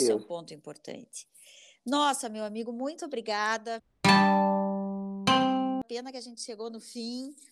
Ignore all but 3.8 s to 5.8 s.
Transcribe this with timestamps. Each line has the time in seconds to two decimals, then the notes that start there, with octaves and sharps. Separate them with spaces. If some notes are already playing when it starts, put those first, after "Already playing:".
4.04 G3 A5
5.27 C4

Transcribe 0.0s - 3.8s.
que isso é um ponto importante. Nossa, meu amigo, muito obrigada.